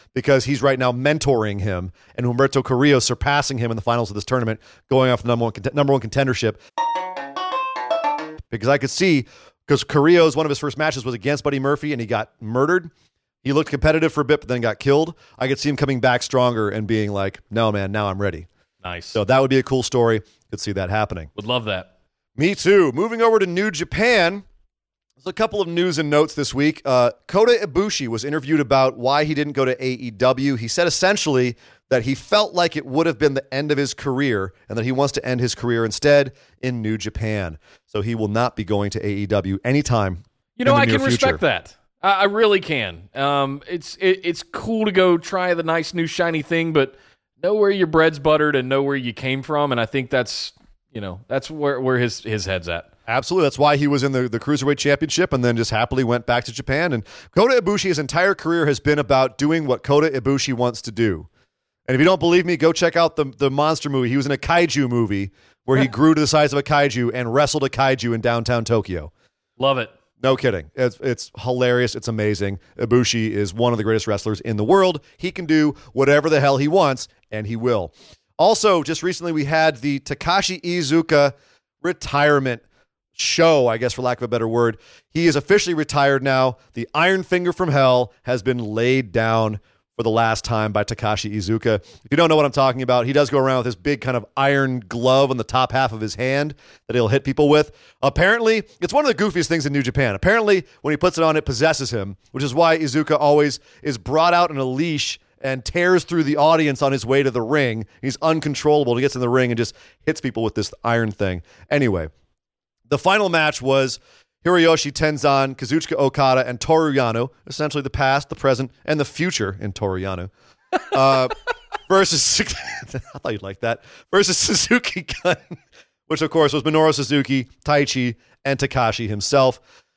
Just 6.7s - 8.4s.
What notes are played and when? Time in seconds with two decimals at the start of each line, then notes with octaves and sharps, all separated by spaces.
6.78 A#5
6.95 F#3
7.17 C#3
7.36 F#4
7.52 C5
7.76 B2
7.90 E5
8.04 D4
8.18 D#3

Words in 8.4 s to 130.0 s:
Because I could see because Carrillo's one of his first matches was against Buddy Murphy, and he got murdered. He looked competitive for a bit, but then got killed. I could see him coming back stronger and being like, "No, man, now I'm ready." Nice. So that would be a cool story. Could see that happening. Would love that. Me too. Moving over to New Japan. There's a couple of news and notes this week. Uh, Kota Ibushi was interviewed about why he didn't go to AEW. He said essentially that he felt like it would have been the end of his career and that he wants to end his career instead in New Japan. So he will not be going to AEW anytime. You know, I can future. respect that. I, I really can. Um, it's it, it's cool to go try the nice new shiny thing, but know where your bread's buttered and know where you came from. And I think that's you know that's where where his his head's at. Absolutely. That's why he was in the, the Cruiserweight Championship and then just happily went back to Japan. And Kota Ibushi, his entire career has been about doing what Kota Ibushi wants to do. And if you don't believe me, go check out the, the monster movie. He was in a kaiju movie where he grew to the size of a kaiju and wrestled a kaiju in downtown Tokyo. Love it. No kidding. It's, it's hilarious. It's amazing. Ibushi is one of the greatest wrestlers in the world. He can do whatever the hell he wants, and he will. Also, just recently, we had the Takashi Iizuka retirement show, I guess, for lack of a better word. He is officially retired now. The Iron Finger from Hell has been laid down for the last time by Takashi Iizuka. If you don't know what I'm talking about, he does go around with this big kind of iron glove on the top half of his hand that he'll hit people with. Apparently, it's one of the goofiest things in New Japan. Apparently, when he puts it on, it possesses him, which is why Iizuka always is brought out in a leash and tears through the audience on his way to the ring. He's uncontrollable. He gets in the ring and just hits people with this iron thing. Anyway, the final match was Hiroyoshi Tenzan, Kazuchika Okada, and Toru Yano, essentially the past, the present, and the future in Toru Yano, uh, versus, I thought you'd like that, versus Suzuki Gun, which of course was Minoru Suzuki, Taichi, and Takashi himself.